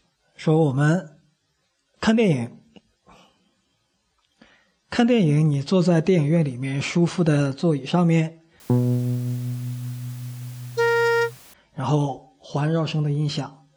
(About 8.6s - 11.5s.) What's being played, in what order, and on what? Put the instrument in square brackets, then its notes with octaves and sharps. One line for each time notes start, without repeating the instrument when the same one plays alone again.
[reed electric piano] B2
[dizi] A#4